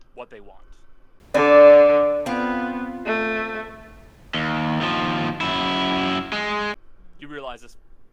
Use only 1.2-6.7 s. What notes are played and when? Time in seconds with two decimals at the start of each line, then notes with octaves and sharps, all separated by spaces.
1.34 D3 D5
2.26 B3 C4 F4
3.06 A3
4.34 D#2
4.81 D#2 F3
5.41 F#2 E4
6.32 G#3